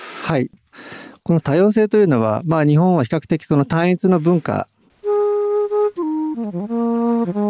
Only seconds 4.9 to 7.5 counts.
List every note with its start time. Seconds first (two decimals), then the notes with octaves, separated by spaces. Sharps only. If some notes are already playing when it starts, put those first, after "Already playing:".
5.04 G#4
5.70 G#4
5.97 F4
6.03 D#4
6.36 A#3
6.44 G#3
6.52 F3
6.60 G#3
6.68 A#3
7.26 F3
7.34 G#3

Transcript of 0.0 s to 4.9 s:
はい。この多様性というのは、まあ日本は比較的その単一の文化